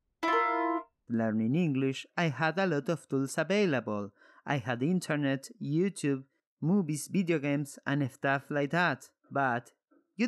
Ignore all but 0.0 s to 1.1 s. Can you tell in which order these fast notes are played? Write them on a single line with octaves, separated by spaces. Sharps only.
E4 F4 A#4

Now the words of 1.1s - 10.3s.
learning English, I had a lot of tools available. I had internet, YouTube, movies, video games, and stuff like that. But you